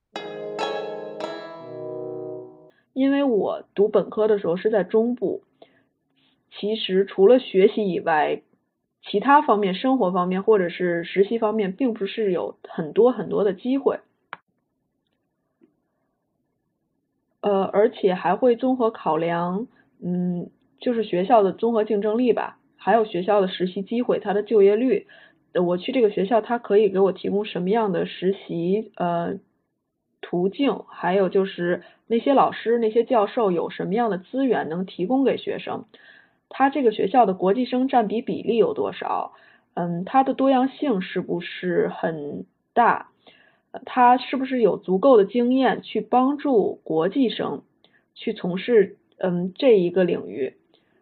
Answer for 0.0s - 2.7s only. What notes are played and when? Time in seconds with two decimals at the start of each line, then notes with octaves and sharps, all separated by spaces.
0.16 D#3 F3 G#3 G#4
0.59 A4 C#5 G#5
1.20 E3 E4
1.61 B2 D#3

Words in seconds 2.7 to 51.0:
因为我读本科的时候是在中部，其实除了学习以外，其他方面、生活方面或者是实习方面，并不是有很多很多的机会。呃，而且还会综合考量，嗯。就是学校的综合竞争力吧，还有学校的实习机会，它的就业率。我去这个学校，它可以给我提供什么样的实习呃途径？还有就是那些老师、那些教授有什么样的资源能提供给学生？他这个学校的国际生占比比例有多少？嗯，它的多样性是不是很大？他是不是有足够的经验去帮助国际生去从事嗯这一个领域？